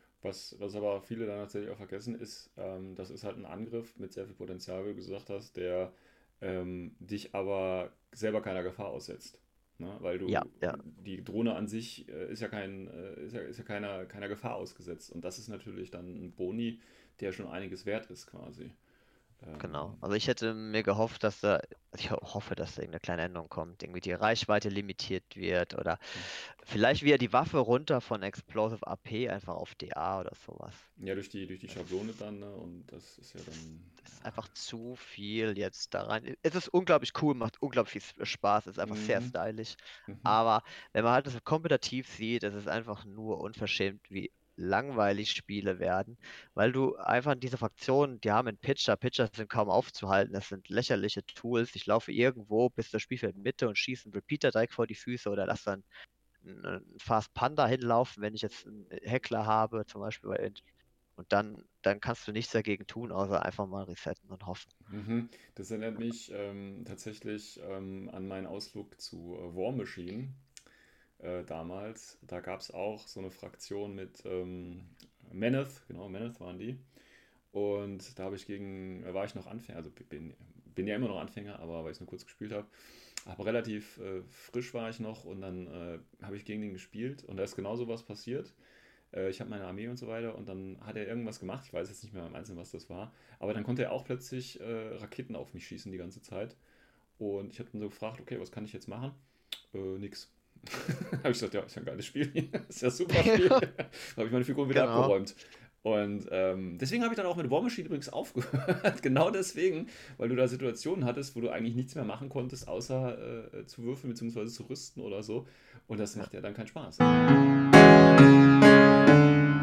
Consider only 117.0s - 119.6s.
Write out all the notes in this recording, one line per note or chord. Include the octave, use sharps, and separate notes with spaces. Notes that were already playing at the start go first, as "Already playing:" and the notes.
Already playing: A2 E3 B3
C#3
E3 G#3 C#4 F#4
C#3
G#3 C#4
D3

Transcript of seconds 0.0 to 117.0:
Was, was aber viele dann tatsächlich auch vergessen ist, ähm, das ist halt ein Angriff mit sehr viel Potenzial, wie du gesagt hast, der ähm, dich aber selber keiner Gefahr aussetzt. Ne? Weil du, Ja, ja. die Drohne an sich äh, ist ja, kein, äh, ist ja, ist ja keiner, keiner Gefahr ausgesetzt. Und das ist natürlich dann ein Boni, der schon einiges wert ist quasi. Ähm, Genau. Also ich hätte mir gehofft, dass da, ich ho- hoffe, dass da irgendeine kleine Änderung kommt, irgendwie die Reichweite limitiert wird oder vielleicht wieder die Waffe runter von Explosive AP einfach auf DA oder sowas. Ja, durch die, durch die Schablone dann, ne? Und das ist ja dann. Das ist einfach zu viel jetzt da rein. Es ist unglaublich cool, macht unglaublich viel Spaß, ist einfach sehr Mhm. stylisch. Mhm. Aber wenn man halt das kompetitiv sieht, es ist einfach nur unverschämt, wie langweilig Spiele werden, weil du einfach diese Fraktionen, die haben einen Pitcher, Pitcher sind kaum aufzuhalten, das sind lächerliche Tools. Ich laufe irgendwo bis zur Spielfeldmitte und schieße einen Repeater direkt vor die Füße oder lass dann einen Fast Panda hinlaufen, wenn ich jetzt einen Heckler habe, zum Beispiel bei und dann, dann kannst du nichts dagegen tun, außer einfach mal resetten und hoffen. Mhm. Das erinnert mich ähm, tatsächlich ähm, an meinen Ausflug zu äh, War Machine äh, damals. Da gab es auch so eine Fraktion mit ähm, Maneth, genau, Maneth waren die. Und da habe ich gegen, äh, war ich noch Anfänger, also bin, bin ja immer noch Anfänger, aber weil ich es nur kurz gespielt habe. Aber relativ äh, frisch war ich noch und dann äh, habe ich gegen den gespielt und da ist genau so was passiert. Äh, ich habe meine Armee und so weiter und dann hat er irgendwas gemacht. Ich weiß jetzt nicht mehr im Einzelnen, was das war. Aber dann konnte er auch plötzlich äh, Raketen auf mich schießen die ganze Zeit. Und ich habe dann so gefragt, okay, was kann ich jetzt machen? Äh, nix. habe ich gesagt, ja, ist ja ein geiles Spiel. ist ja ein super Spiel. da habe ich meine Figuren wieder Genau. abgeräumt. Und ähm, deswegen habe ich dann auch mit War Machine übrigens aufgehört. genau deswegen, weil du da Situationen hattest, wo du eigentlich nichts mehr machen konntest, außer äh, zu würfeln bzw. zu rüsten oder so. Und das macht ja dann keinen Spaß.